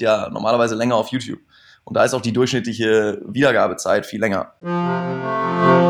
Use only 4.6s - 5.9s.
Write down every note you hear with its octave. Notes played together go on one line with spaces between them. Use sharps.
F3
C3
C3
A3
F3
C3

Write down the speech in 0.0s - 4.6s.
ja normalerweise länger auf YouTube. Und da ist auch die durchschnittliche Wiedergabezeit viel länger.